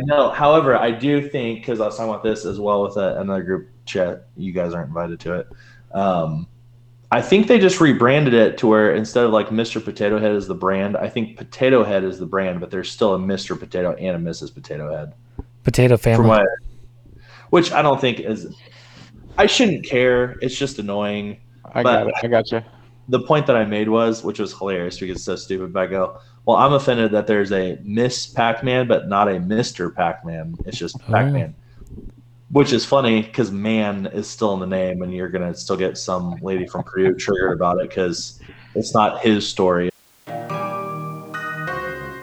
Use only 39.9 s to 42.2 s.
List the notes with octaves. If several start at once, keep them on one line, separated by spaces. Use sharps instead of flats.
A#2 D#3
D#3 G3 G#5 D6
D#6 F#6 A#6
C#2 F#4 C5